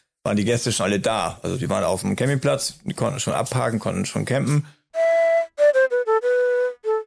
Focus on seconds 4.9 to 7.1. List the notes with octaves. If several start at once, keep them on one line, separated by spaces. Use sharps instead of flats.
E5
D5
C5
B4
A4
B4
A4